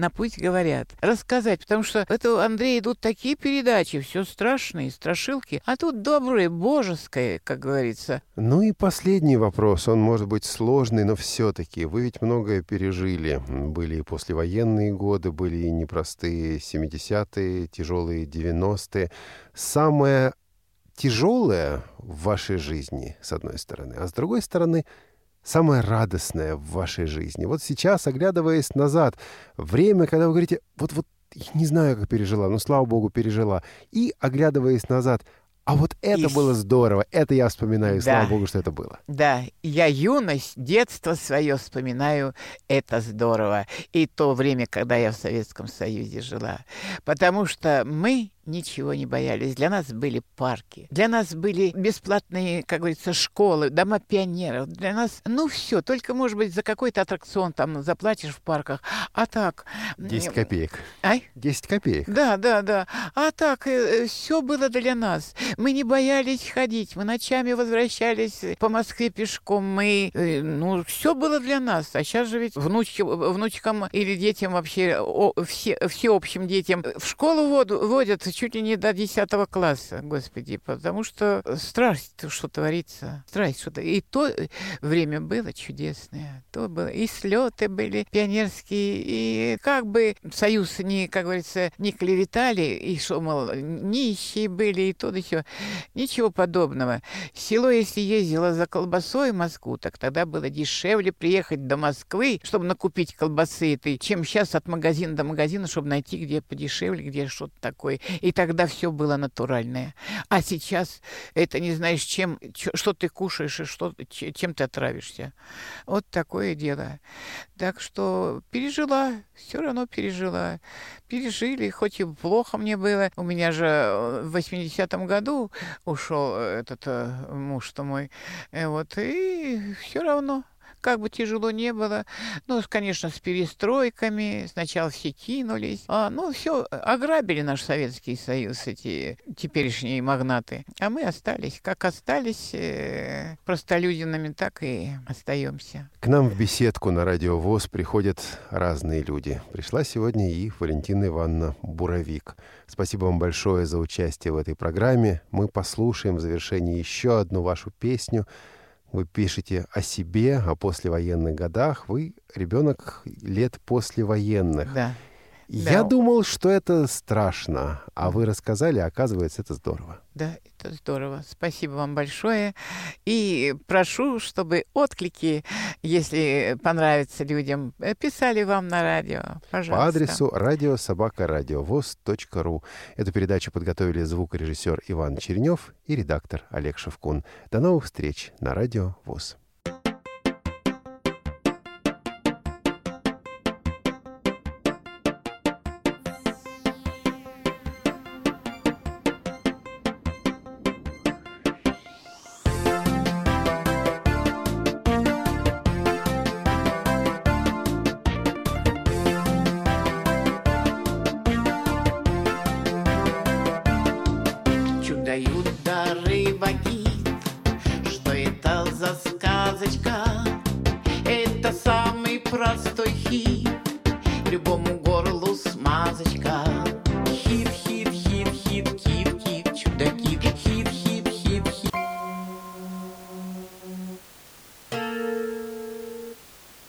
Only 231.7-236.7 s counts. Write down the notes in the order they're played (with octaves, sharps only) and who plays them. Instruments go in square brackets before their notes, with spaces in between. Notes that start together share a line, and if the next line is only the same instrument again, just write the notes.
[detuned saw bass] F#3 [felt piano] F5 [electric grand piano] C6 C7 D7
[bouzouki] A#3 A4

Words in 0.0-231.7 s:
на путь, говорят. Рассказать, потому что это у Андрея идут такие передачи, все страшные, страшилки, а тут доброе, божеское, как говорится. Ну и последний вопрос, он может быть сложный, но все-таки вы ведь многое пережили. Были и послевоенные годы, были и непростые 70-е, тяжелые 90-е. Самое тяжелое в вашей жизни, с одной стороны, а с другой стороны, самое радостное в вашей жизни. Вот сейчас, оглядываясь назад, время, когда вы говорите, вот-вот, не знаю, как пережила, но, слава богу, пережила. И, оглядываясь назад, а вот это и... было здорово, это я вспоминаю, да. слава богу, что это было. Да, я юность, детство свое вспоминаю, это здорово. И то время, когда я в Советском Союзе жила. Потому что мы ничего не боялись. Для нас были парки, для нас были бесплатные, как говорится, школы, дома пионеров. Для нас, ну все, только, может быть, за какой-то аттракцион там заплатишь в парках. А так... 10 копеек. Ай? 10 копеек. Да, да, да. А так, э, все было для нас. Мы не боялись ходить, мы ночами возвращались по Москве пешком. Мы, э, ну, все было для нас. А сейчас же ведь внучки, внучкам или детям вообще, все, всеобщим детям в школу водят чуть ли не до 10 класса, господи, потому что страсть, что творится, страсть, что-то. И то время было чудесное, то было, и слеты были пионерские, и как бы союз не, как говорится, не клеветали, и что, мол, нищие были, и то, да все. Ничего подобного. Село, если ездило за колбасой в Москву, так тогда было дешевле приехать до Москвы, чтобы накупить колбасы этой, чем сейчас от магазина до магазина, чтобы найти, где подешевле, где что-то такое. И тогда все было натуральное. А сейчас это не знаешь, чем, что ты кушаешь и что, чем ты отравишься. Вот такое дело. Так что пережила, все равно пережила. Пережили, хоть и плохо мне было. У меня же в 80-м году ушел этот э, муж-то мой. Э, вот, и все равно как бы тяжело не было. Ну, конечно, с перестройками. Сначала все кинулись. А, ну, все, ограбили наш Советский Союз, эти теперешние магнаты. А мы остались. Как остались э, простолюдинами, так и остаемся. К нам в беседку на Радио ВОЗ приходят разные люди. Пришла сегодня и Валентина Ивановна Буровик. Спасибо вам большое за участие в этой программе. Мы послушаем в завершении еще одну вашу песню— вы пишете о себе, о послевоенных годах. Вы ребенок лет послевоенных. Да. Я думал, что это страшно, а вы рассказали, оказывается, это здорово. Да, это здорово. Спасибо вам большое. И прошу, чтобы отклики, если понравится людям, писали вам на радио. Пожалуйста. По адресу радиособакарадиовоз.ру. Эту передачу подготовили звукорежиссер Иван Чернев и редактор Олег Шевкун. До новых встреч на Радио ВОЗ.